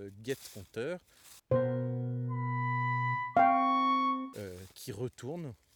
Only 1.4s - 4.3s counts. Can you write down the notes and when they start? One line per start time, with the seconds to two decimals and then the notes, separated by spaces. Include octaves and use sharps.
1.51 B2 B3 A#4 C5
2.31 B5
3.37 C4 F5 G5 C#6